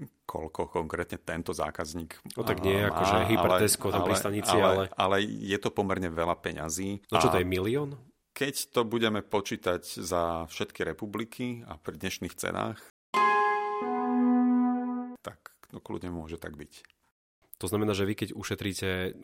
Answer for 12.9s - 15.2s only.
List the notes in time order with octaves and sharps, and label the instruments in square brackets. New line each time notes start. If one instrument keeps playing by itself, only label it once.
[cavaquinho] G#4 C6
[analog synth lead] B3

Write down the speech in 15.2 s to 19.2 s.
tak no kľudne môže tak byť. To znamená, že vy keď ušetríte